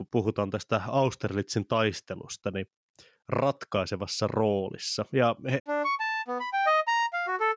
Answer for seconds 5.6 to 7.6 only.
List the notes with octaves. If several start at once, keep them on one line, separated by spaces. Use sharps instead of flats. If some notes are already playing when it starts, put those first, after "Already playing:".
D4
C#6
A5
B3
B5
G5
D#5
A#5
F5
F#4
A4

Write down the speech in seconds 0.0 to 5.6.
kun puhutaan tästä Austerlitzin taistelusta, niin ratkaisevassa roolissa. Ja